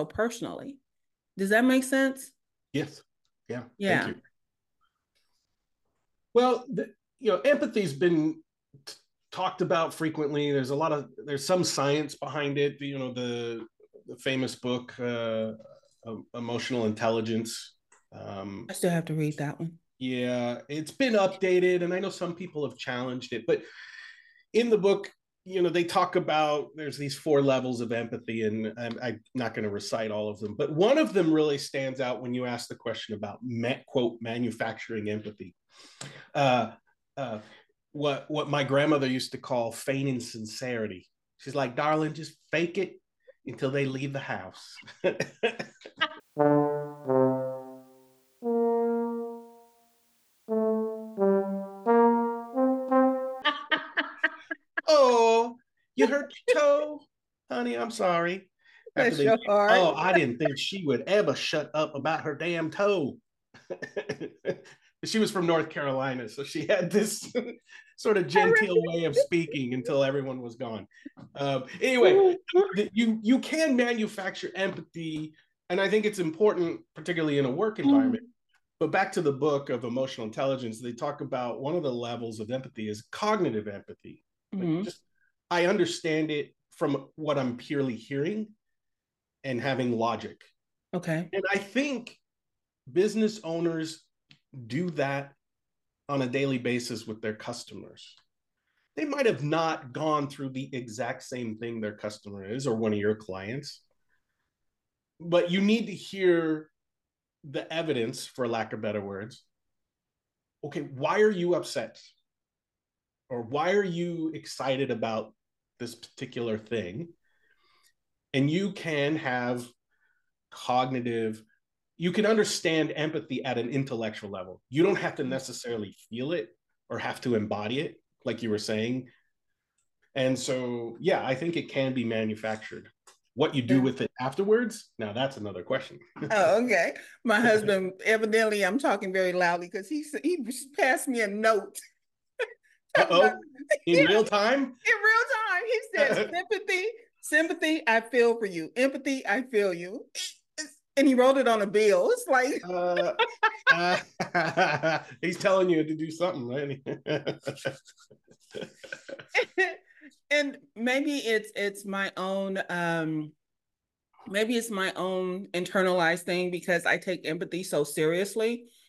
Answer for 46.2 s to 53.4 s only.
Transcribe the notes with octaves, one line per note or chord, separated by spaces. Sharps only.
D3
C3
A#3
A3
G3
A#3
C4
C4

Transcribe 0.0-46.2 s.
personally. Does that make sense? Yes. Yeah. Yeah. Well, th- you know, empathy's been talked about frequently. There's a lot of there's some science behind it. You know, the the famous book, uh, Emotional Intelligence. Um, I still have to read that one. Yeah, it's been updated, and I know some people have challenged it, but in the book, you know, they talk about there's these four levels of empathy, and I'm, I'm not going to recite all of them, but one of them really stands out when you ask the question about quote manufacturing empathy. Uh, uh, what what my grandmother used to call feigning sincerity. She's like, darling, just fake it until they leave the house.